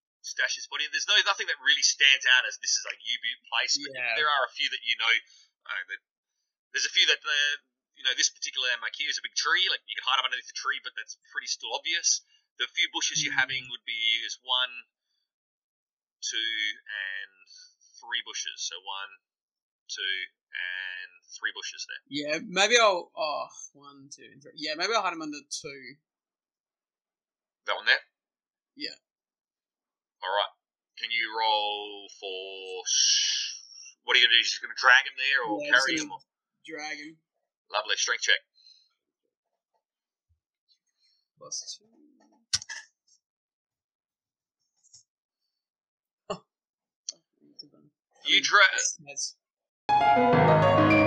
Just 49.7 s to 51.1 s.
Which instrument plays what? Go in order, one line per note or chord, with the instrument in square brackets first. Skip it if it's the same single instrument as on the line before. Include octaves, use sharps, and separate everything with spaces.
[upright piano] G#5
F5
B3
G#1
D#5
C#5
G#2
D7